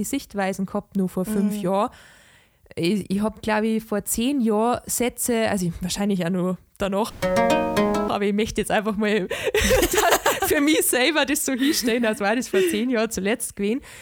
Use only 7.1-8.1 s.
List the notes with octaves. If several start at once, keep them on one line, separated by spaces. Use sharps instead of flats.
F#3
A#3
D#4
G#3
E4